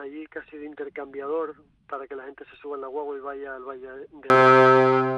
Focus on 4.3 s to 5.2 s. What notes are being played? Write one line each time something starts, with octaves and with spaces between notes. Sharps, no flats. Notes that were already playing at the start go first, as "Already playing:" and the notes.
Already playing: C3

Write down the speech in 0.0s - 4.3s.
allí casi de intercambiador para que la gente se suba en la guagua y vaya al valle de